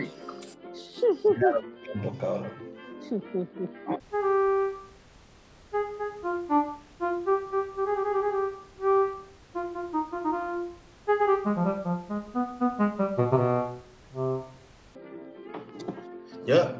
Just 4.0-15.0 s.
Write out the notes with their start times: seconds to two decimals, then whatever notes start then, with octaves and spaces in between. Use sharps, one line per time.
4.13 G#4
4.22 G4
5.74 G#4
5.99 G#4
6.24 F4
6.50 D4
7.01 F4
7.27 G4
7.52 G4
7.77 G4
7.86 G#4
7.96 G4
8.04 G#4
8.14 G4
8.22 G#4
8.32 G4
8.79 G4
9.55 F4
9.75 F4
9.94 D#4
10.12 F4
10.24 D#4
10.32 F4
11.08 G#4
11.20 G#4
11.28 G4
11.46 G#3
11.56 F3
11.65 G3
11.85 F3
12.10 G#3
12.35 B3
12.61 B3
12.79 G#3
12.99 G3
13.18 B2
13.32 C3
13.37 B2
14.13 C3